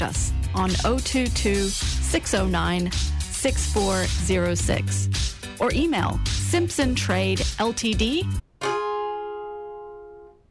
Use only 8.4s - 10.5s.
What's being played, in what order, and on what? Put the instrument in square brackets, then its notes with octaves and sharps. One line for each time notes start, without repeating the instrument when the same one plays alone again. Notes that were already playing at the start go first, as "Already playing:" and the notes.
[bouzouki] F4 G4 G#4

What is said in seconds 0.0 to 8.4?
us on 022 609 6406 or email simpsontradeltd